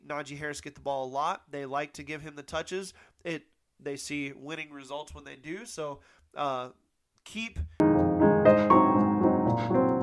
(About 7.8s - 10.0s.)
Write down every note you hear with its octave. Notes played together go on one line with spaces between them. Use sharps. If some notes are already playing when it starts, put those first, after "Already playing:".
Already playing: F2 D#3 G#3 D#4
F2
D#3 G#3 D#4
G#2 C5 D#5
F#3 C4 D#4 A#5 C#6
G#2
F#3 C4 D#4
A#2
F#3 C4